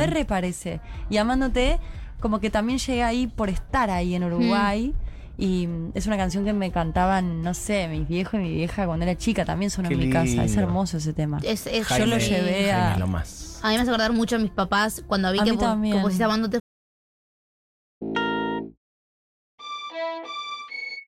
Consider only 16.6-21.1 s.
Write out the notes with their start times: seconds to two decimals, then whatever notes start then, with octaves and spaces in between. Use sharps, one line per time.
18.01 A1
18.16 A#4
19.61 D6
19.93 E4
20.26 D6
20.70 C#7